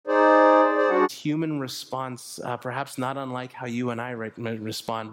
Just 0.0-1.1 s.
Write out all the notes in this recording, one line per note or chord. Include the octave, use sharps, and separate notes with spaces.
D#4 G#4 C5 D5
G#4 C5 D5
G3 D4 F#4 F#5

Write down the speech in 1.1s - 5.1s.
human response, uh, perhaps not unlike how you and I respond,